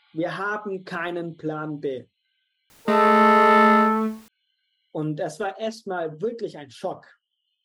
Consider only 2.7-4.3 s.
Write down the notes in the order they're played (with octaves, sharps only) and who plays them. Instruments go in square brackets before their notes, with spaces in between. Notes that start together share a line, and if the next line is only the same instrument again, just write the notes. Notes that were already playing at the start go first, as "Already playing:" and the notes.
[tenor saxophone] G#3 [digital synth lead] A3 [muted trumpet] A4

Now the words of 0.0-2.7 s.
Wir haben keinen Plan B.